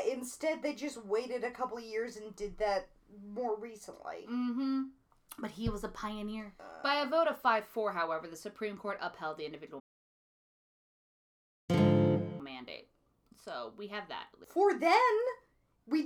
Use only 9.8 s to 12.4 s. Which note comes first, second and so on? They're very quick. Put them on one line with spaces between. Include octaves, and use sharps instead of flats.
F3 D3 G#2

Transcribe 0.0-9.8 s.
instead they just waited a couple years and did that more recently. Mm-hmm. But he was a pioneer. By a vote of 5 4, however, the Supreme Court upheld the individual